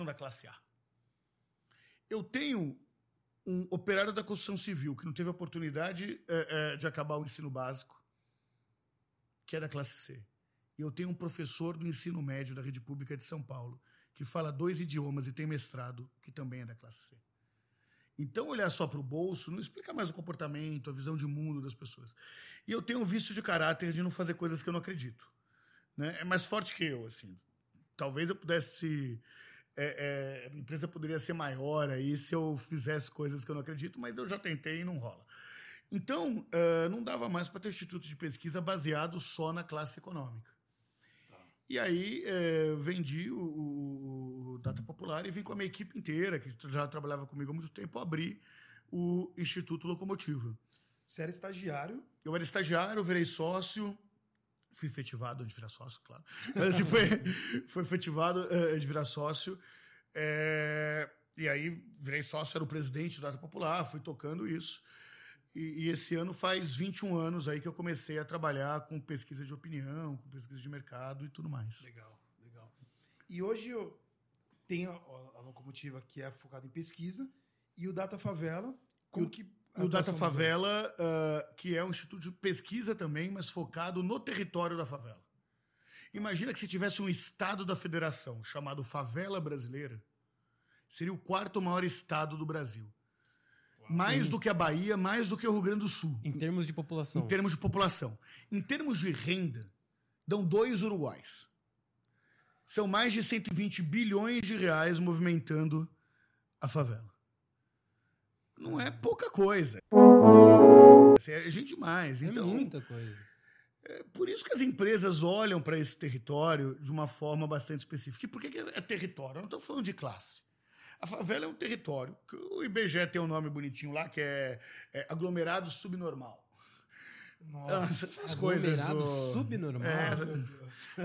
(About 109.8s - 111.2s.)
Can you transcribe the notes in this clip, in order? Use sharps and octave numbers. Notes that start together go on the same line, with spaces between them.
G#3 B3
A2 A3
B2 C#4 G#4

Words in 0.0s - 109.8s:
da classe A. Eu tenho um operário da construção civil que não teve oportunidade eh, eh, de acabar o ensino básico, que é da classe C. E eu tenho um professor do ensino médio da rede pública de São Paulo, que fala dois idiomas e tem mestrado, que também é da classe C. Então, olhar só para o bolso não explica mais o comportamento, a visão de mundo das pessoas. E eu tenho um vício de caráter de não fazer coisas que eu não acredito. Né? É mais forte que eu, assim. Talvez eu pudesse. é, é, a empresa poderia ser maior aí se eu fizesse coisas que eu não acredito, mas eu já tentei e não rola. Então, eh, não dava mais para ter instituto de pesquisa baseado só na classe econômica. E aí é, vendi o, o Data Popular e vim com a minha equipe inteira, que já trabalhava comigo há muito tempo, abrir o Instituto Locomotiva. Você era estagiário? Eu era estagiário, virei sócio, fui efetivado de virar sócio, claro. Mas assim, foi, foi efetivado uh, de virar sócio. É, e aí virei sócio, era o presidente do Data Popular, fui tocando isso. E, e, esse ano faz 21 anos aí que eu comecei a trabalhar com pesquisa de opinião, com pesquisa de mercado e tudo mais. Legal, legal. E hoje eu tenho a, a locomotiva que é focada em pesquisa e o Data Favela. Como o, que o Data Favela, uh, que é um instituto de pesquisa também, mas focado no território da favela. Imagina que se tivesse um estado da federação chamado Favela Brasileira, seria o quarto maior estado do Brasil. Mais do que a Bahia, mais do que o Rio Grande do Sul. Em termos de população. Em termos de população. Em termos de renda, dão dois uruguais. São mais de 120 bilhões de reais movimentando a favela. Não é pouca coisa,